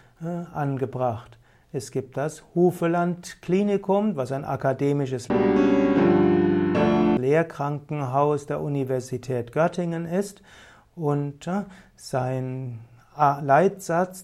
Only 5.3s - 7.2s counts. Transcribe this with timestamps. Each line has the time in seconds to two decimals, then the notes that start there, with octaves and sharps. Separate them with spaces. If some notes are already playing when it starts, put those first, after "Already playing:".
Already playing: C#2 B2 G3 A#3 D4
5.56 C#4
5.96 G2 D3 F3
6.75 D2 D3 F3 A3 D4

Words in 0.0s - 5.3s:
äh, angebracht. Es gibt das Hufeland Klinikum, was ein akademisches